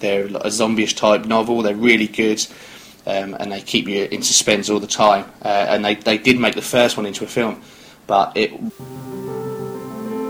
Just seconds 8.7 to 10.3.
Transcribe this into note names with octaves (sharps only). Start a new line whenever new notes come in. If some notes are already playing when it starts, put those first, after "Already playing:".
Already playing: G4
C3
C3
G3
C3 A4
C3
C3
C4
A3
C4
A4